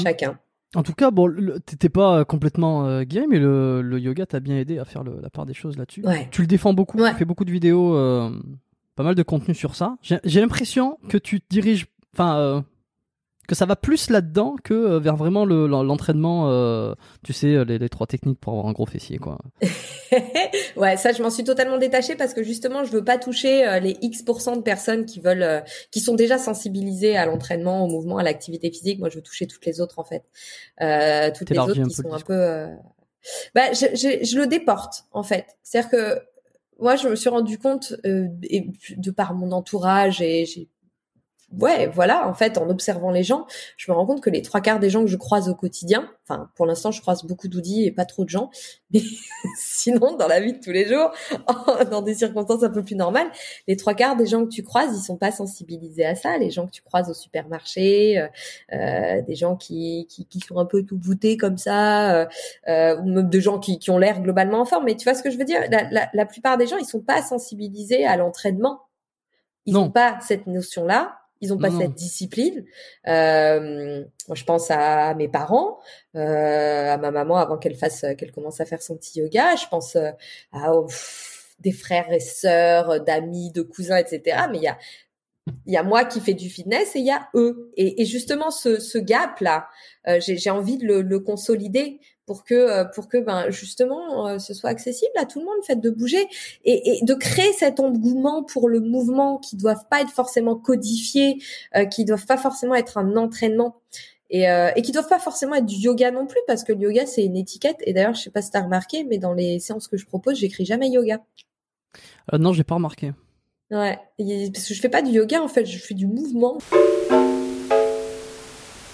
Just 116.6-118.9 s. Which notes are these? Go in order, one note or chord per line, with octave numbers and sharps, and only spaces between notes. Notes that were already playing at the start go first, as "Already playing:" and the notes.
F4 F#4 A4 C#5 D5
C4 F#4 A#4 D#5 A5
A4 C#5 E5 G#5